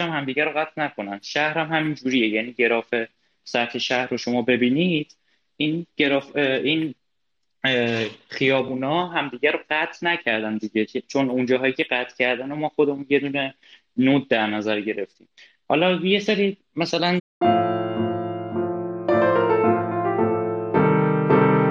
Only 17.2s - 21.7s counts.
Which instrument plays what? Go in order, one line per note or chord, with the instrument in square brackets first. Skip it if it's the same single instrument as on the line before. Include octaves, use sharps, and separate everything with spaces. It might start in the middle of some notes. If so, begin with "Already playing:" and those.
[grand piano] A2 F3 F5
A2 F3
A2 F3
A2 F3 D5
C5
A#4
A4
A2 F3 F4
F4
G4
A2 F3 A4
C3 D#3 G3 A4
C3 D#3 G3 A4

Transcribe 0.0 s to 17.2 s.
هم همدیگه رو قطع نکنن. شهر هم همین جوریه یعنی گراف سطح شهر رو شما ببینید این گراف این خیابونا همدیگه رو قطع نکردن دیگه چون اونجاهایی که قطع کردن و ما خودمون یه دونه نود در نظر گرفتیم. حالا یه سری مثلا